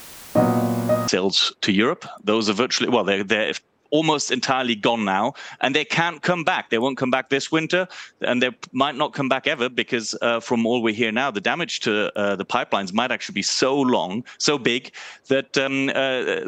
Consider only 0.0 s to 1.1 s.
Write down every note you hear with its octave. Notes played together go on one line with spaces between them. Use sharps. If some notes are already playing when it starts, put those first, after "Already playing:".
A#2 F#3 B3 D#5
D#5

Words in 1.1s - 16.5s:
sales to Europe. Those are virtually, well, they're, they're almost entirely gone now, and they can't come back. They won't come back this winter, and they might not come back ever because, uh, from all we hear now, the damage to uh, the pipelines might actually be so long, so big that um, uh,